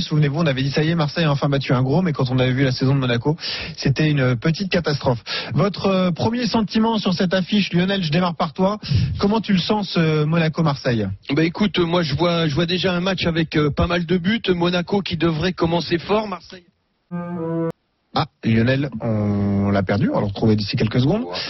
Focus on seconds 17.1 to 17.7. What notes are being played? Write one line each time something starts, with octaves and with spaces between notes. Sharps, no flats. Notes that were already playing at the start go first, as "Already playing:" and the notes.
Already playing: F3
E3